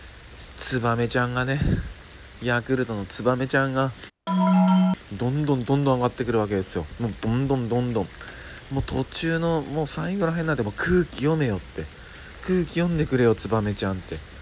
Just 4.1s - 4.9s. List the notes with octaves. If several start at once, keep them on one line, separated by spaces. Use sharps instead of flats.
F#3 B5
A#5
F#3
G#5
F#3 A#5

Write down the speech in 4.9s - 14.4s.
どんどんどんどん上がってくるわけですよ。もうどんどんどんどん。もう途中のもう最後らへんになっても空気読めよって。空気読んでくれよツバメちゃんって。